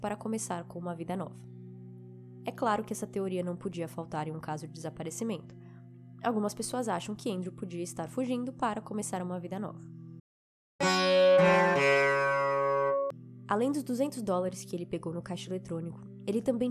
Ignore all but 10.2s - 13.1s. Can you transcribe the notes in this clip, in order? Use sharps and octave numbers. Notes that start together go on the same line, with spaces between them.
F#3 C#4
F3 G3
C#3